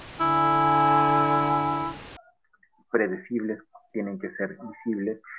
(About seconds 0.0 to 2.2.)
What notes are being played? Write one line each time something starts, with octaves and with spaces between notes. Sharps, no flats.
D3 E4 G#5